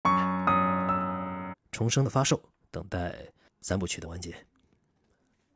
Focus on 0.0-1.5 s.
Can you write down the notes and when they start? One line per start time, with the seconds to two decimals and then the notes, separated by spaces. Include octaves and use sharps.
0.05 F#2 C#6
0.47 F#2 D#6
0.89 E6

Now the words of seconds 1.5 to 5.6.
重生的发售。等待三部曲的完结。